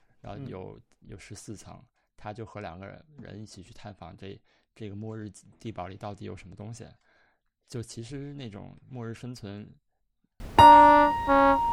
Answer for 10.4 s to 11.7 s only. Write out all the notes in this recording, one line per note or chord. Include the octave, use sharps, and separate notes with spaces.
D4 A#5
C#4